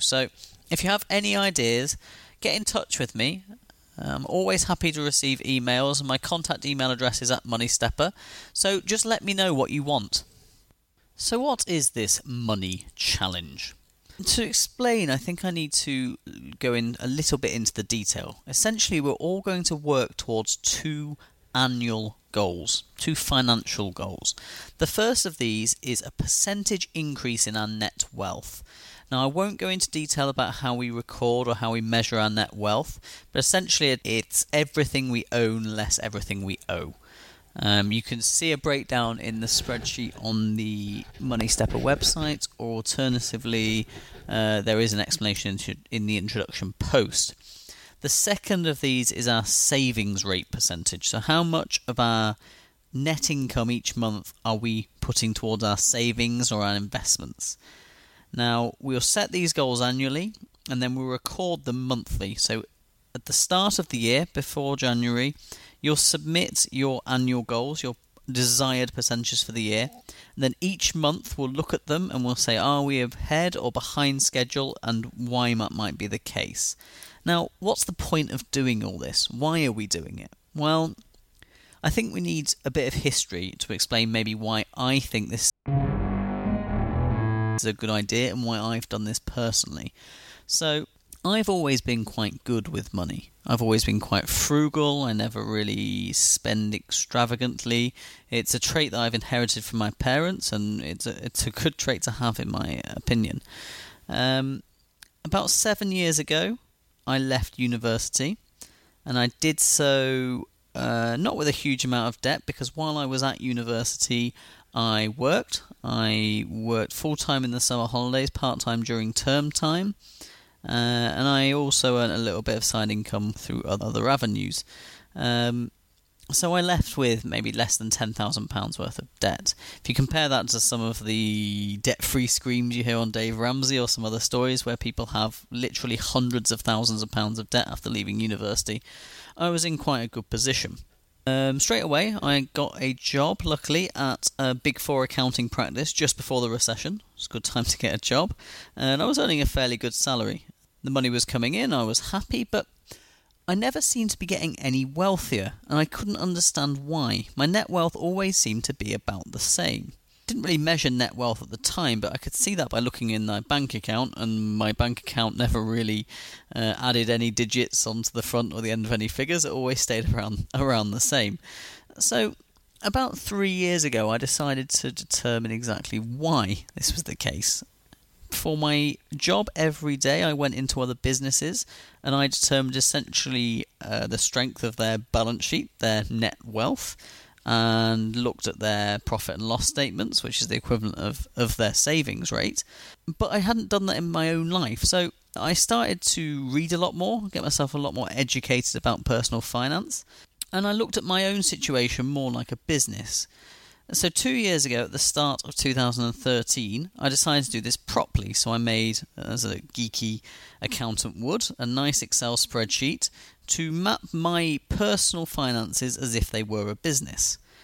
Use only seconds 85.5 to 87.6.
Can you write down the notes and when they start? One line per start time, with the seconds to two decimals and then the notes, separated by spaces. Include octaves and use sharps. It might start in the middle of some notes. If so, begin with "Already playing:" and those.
85.68 C#3
85.79 G1
85.98 G1
86.45 G#3
86.68 D1
86.86 E1
87.11 A2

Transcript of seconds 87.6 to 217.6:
is a good idea and why I've done this personally. So, I've always been quite good with money. I've always been quite frugal. I never really spend extravagantly. It's a trait that I've inherited from my parents, and it's a, it's a good trait to have, in my opinion. Um, about seven years ago, I left university, And I did so uh, not with a huge amount of debt because while I was at university, I worked. I worked full time in the summer holidays, part time during term time, uh, and I also earned a little bit of side income through other avenues. Um, so I left with maybe less than £10,000 worth of debt. If you compare that to some of the debt free screams you hear on Dave Ramsey or some other stories where people have literally hundreds of thousands of pounds of debt after leaving university, I was in quite a good position. Um, straight away, I got a job, luckily, at a big four accounting practice just before the recession. It was a good time to get a job, and I was earning a fairly good salary. The money was coming in, I was happy, but I never seemed to be getting any wealthier, and I couldn't understand why. My net wealth always seemed to be about the same. Didn't really measure net wealth at the time, but I could see that by looking in my bank account, and my bank account never really uh, added any digits onto the front or the end of any figures. It always stayed around around the same. So, about three years ago, I decided to determine exactly why this was the case, for my job every day, I went into other businesses and I determined essentially uh, the strength of their balance sheet, their net wealth, and looked at their profit and loss statements, which is the equivalent of, of their savings rate. But I hadn't done that in my own life. So I started to read a lot more, get myself a lot more educated about personal finance, and I looked at my own situation more like a business. So, two years ago, at the start of 2013, I decided to do this properly. So, I made, as a geeky accountant would, a nice Excel spreadsheet to map my personal finances as if they were a business.